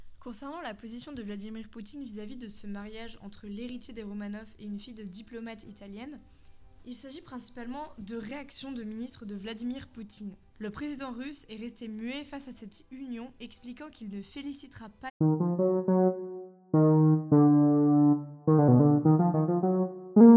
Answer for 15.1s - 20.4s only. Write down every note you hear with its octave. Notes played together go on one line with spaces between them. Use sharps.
D#3
F3
F#3
F#3
D#3
D3
D#3
D3
B2
D3
D#3
F3
D#3
F3
F#3
G#3
A#3